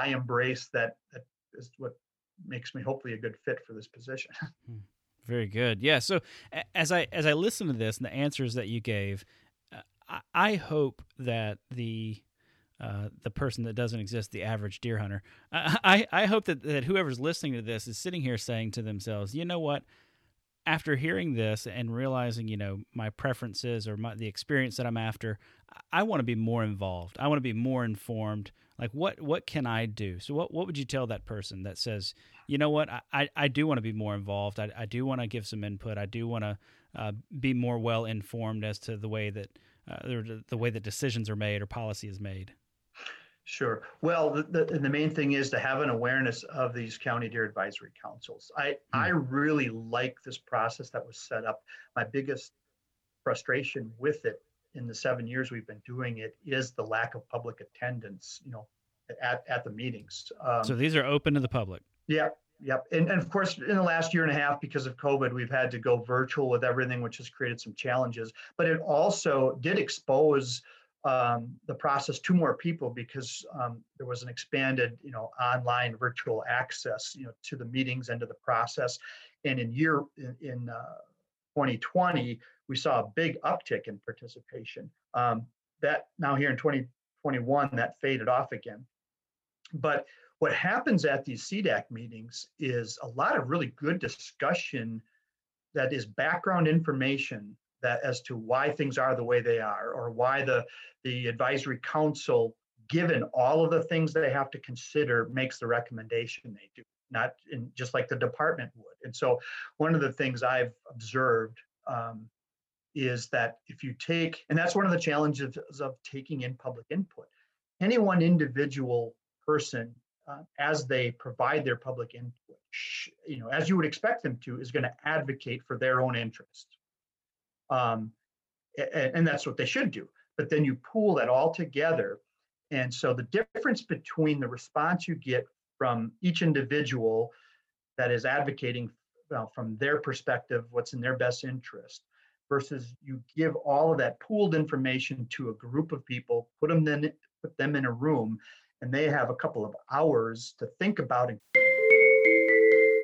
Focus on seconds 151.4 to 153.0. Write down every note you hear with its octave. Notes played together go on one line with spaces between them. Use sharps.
C5 C7
A4
C#7
C5
E4 C7
A4 B6
C5 C7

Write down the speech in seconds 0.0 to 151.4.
i embrace that that is what makes me hopefully a good fit for this position hmm. Very good yeah so as i as i listen to this and the answers that you gave uh, I, I hope that the uh, the person that doesn't exist, the average deer hunter. I, I hope that, that whoever's listening to this is sitting here saying to themselves, you know what? After hearing this and realizing, you know, my preferences or my, the experience that I'm after, I want to be more involved. I want to be more informed. Like, what what can I do? So, what what would you tell that person that says, you know what, I I do want to be more involved. I I do want to give some input. I do want to uh, be more well informed as to the way that uh, the, the way that decisions are made or policy is made. Sure. Well, the, the, the, main thing is to have an awareness of these county deer advisory councils. I, mm. I really like this process that was set up. My biggest frustration with it in the seven years we've been doing it is the lack of public attendance, you know, at, at the meetings. Um, so these are open to the public. Yeah. Yep. And, and of course, in the last year and a half, because of COVID, we've had to go virtual with everything, which has created some challenges. But it also did expose um, the process to more people because um, there was an expanded, you know, online virtual access, you know, to the meetings and to the process. And in year in, in uh, 2020, we saw a big uptick in participation. Um, that now here in 2021, that faded off again. But what happens at these CDAC meetings is a lot of really good discussion that is background information that as to why things are the way they are or why the the advisory council given all of the things they have to consider makes the recommendation they do not in just like the department would and so one of the things i've observed um, is that if you take and that's one of the challenges of taking in public input any one individual person uh, as they provide their public input, you know, as you would expect them to, is going to advocate for their own interest. Um, and, and that's what they should do. But then you pool that all together. And so the difference between the response you get from each individual that is advocating well, from their perspective, what's in their best interest, versus you give all of that pooled information to a group of people, put them then put them in a room, and they have a couple of hours to think about and